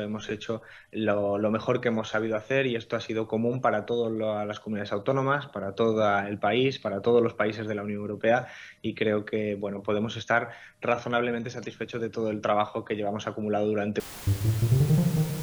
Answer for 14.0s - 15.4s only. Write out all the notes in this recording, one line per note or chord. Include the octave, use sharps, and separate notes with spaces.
G2
A2
A#2
C3
D3
D#3
F3
D#3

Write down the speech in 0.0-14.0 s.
hemos hecho lo, mejor que hemos sabido hacer y esto ha sido común para todas las comunidades autónomas, para todo el país, para todos los países de la Unión Europea y creo que bueno, podemos estar razonablemente satisfechos de todo el trabajo que llevamos acumulado durante